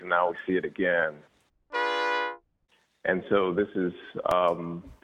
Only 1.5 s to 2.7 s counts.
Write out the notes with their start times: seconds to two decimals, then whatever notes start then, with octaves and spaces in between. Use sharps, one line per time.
1.71 D4 F4 G#4 B4